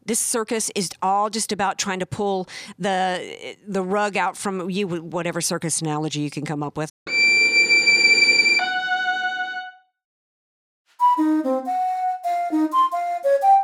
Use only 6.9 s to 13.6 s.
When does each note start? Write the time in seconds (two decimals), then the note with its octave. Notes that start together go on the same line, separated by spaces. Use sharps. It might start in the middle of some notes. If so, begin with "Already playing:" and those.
7.11 D7
8.64 F#5
11.00 B5
11.18 D#4
11.44 C4
11.66 F#5
12.24 F5
12.52 D#4
12.72 C6
12.92 F5
13.24 C#5
13.42 G5